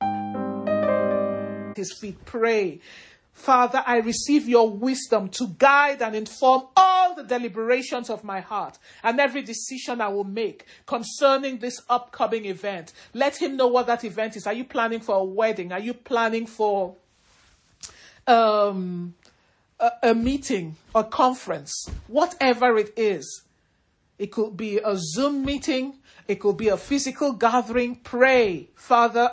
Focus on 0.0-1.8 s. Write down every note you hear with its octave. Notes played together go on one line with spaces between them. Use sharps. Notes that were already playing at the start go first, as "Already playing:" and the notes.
G#2 G5
G3 C4
G#2 D#5
D5
C5
G3 C4
D5
G#2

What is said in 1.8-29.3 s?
his feet. Pray. Father, I receive your wisdom to guide and inform all the deliberations of my heart and every decision I will make concerning this upcoming event. Let him know what that event is. Are you planning for a wedding? Are you planning for um, a, a meeting, a conference, whatever it is? It could be a Zoom meeting. It could be a physical gathering. Pray, Father,